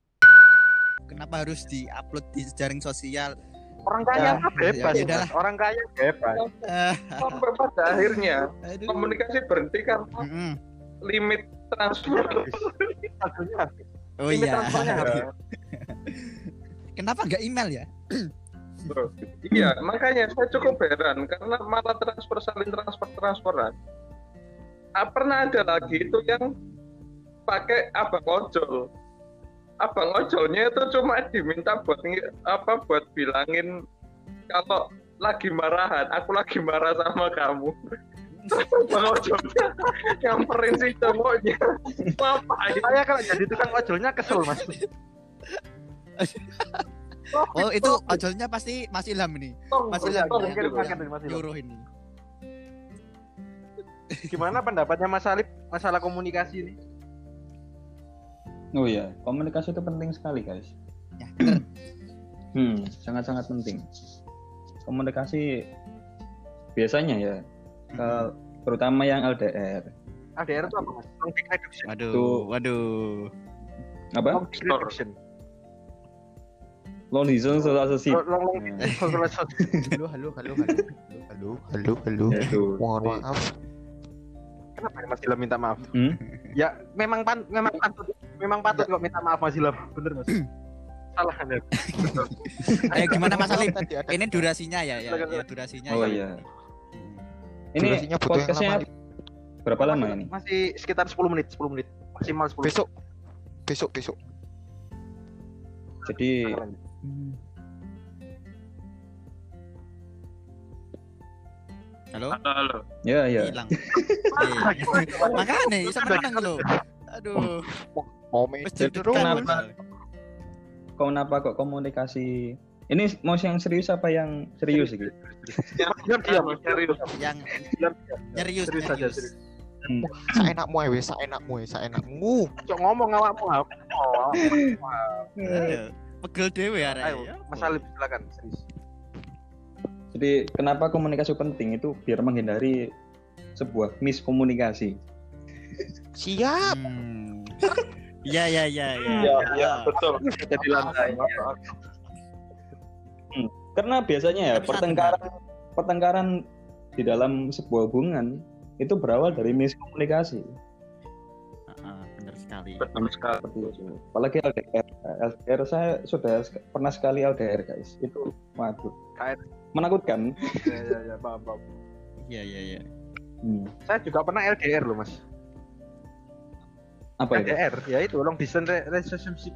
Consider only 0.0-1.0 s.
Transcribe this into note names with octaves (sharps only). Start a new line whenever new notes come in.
F#6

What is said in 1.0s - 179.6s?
kenapa harus diupload di jaring sosial? Orang kaya Ya, bebas. ya. Mas. Orang kaya bebas. Sampai pada akhirnya aduh. komunikasi berhenti karena Mm-mm. limit transfer Satunya Oh iya. transfernya. Kenapa nggak email ya? Bro. Iya, makanya saya cukup heran karena malah transfer saling transfer transferan. Ah, pernah ada lagi itu yang pakai abang ojol. abang ojolnya itu cuma diminta buat ngi- apa buat bilangin kalau lagi marahan, aku lagi marah sama kamu. Abang ojolnya nyamperin si cowoknya. Ngapain? Saya kalau jadi tukang ojolnya kesel mas. Oh, itu ojolnya pasti Mas Ilham ini. Mas Ilham Oh, ya, paket dari Mas Ilham. nyuruh ini. Gimana pendapatnya Mas Alip masalah komunikasi ini? Oh iya, komunikasi itu penting sekali guys. Ya, Hmm, sangat-sangat penting. Komunikasi biasanya ya, terutama yang LDR. ADR itu apa mas? Conflict reduction. Waduh, Tuh. waduh. Apa? Conflict reduction. Long distance relationship. Long long long Hmm. relationship. Halo, halo, halo, halo, halo, halo, halo. Ya, itu. Mohon maaf. Kenapa ya Mas Ilham minta maaf? Hmm? Ya memang pan memang patut memang patut kok minta maaf Mas Ilham. Bener Mas. Salah Anda. Ayo gimana Mas ada Ini durasinya ya, ya, ya durasinya Oh ya. Ini Durasinya butuh yang podcastnya lama. berapa lama ini? Masih sekitar 10 menit, 10 menit. Maksimal 10 besok. Besok, besok. Jadi menit. Halo? Halo. ya ya. Hilang. Eh, Makanya iso menang lo. Aduh, Mau. Kenapa? Mas. Kenapa kok komunikasi? Ini mau yang serius apa yang serius gitu? Diam diam serius. Yang nyerius, Serius aja serius. Saenakmu ae wis, saenakmu ae, saenakmu. Cok ngomong awakmu? Oh, Aduh, Pegel dewe arek. Ayo, Ya. Mas Alip silakan serius. Jadi kenapa komunikasi penting itu biar menghindari sebuah miskomunikasi. Siap. Hmm. Iya, iya, iya, iya. Iya, iya, betul. Jadi lantai. Karena biasanya ya Tapi pertengkaran pertengkaran di dalam sebuah hubungan itu berawal dari miskomunikasi. Heeh, benar sekali. Sekali. Seperti itu. Apalagi LDR. LDR saya sudah pernah sekali LDR guys. Itu waduh. Menakutkan. Ya ya ya, paham paham. Iya, iya, iya. Hmm. Saya juga pernah LDR loh, Mas. Apa itu? LDR, ya itu long distance re- relationship